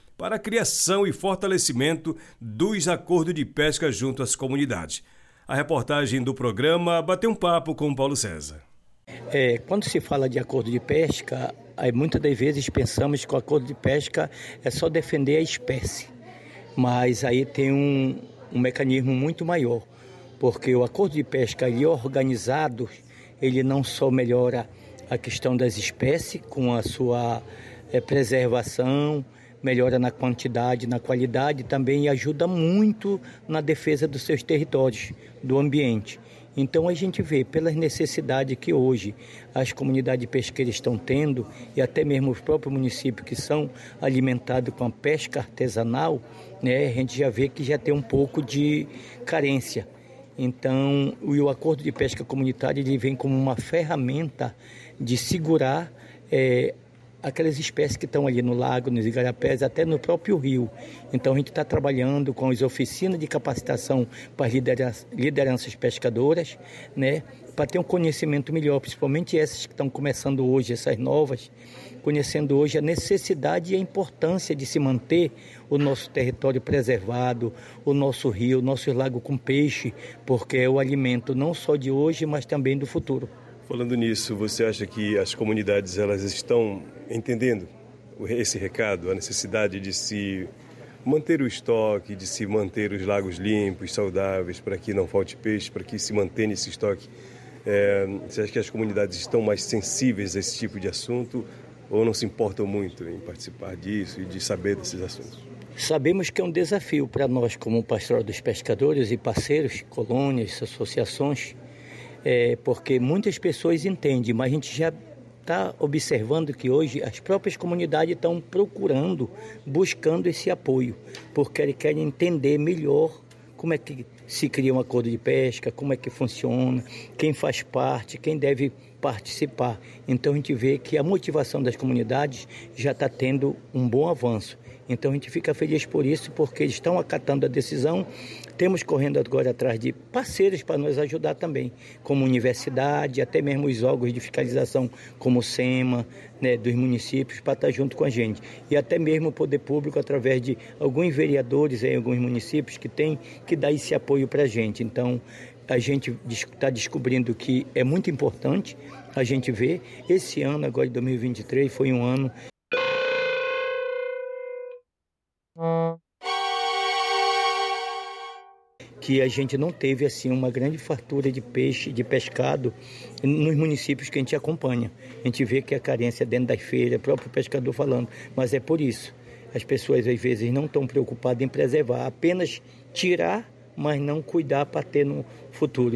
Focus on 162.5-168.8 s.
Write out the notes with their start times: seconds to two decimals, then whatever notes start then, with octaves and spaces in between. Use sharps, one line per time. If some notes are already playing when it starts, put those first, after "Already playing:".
162.73 B4 C5
165.58 E3
166.23 G4 A#4 F#5 G5 C#6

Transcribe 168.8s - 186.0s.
que a gente não teve assim uma grande fartura de peixe, de pescado nos municípios que a gente acompanha. A gente vê que a carência dentro das feiras, próprio pescador falando, mas é por isso. As pessoas às vezes não estão preocupadas em preservar, apenas tirar mas não cuidar para ter no futuro.